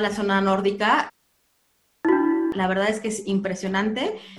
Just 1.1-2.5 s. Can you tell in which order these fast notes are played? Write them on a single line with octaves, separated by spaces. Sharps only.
E4 F#4 D4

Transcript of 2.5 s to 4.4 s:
La verdad es que es impresionante.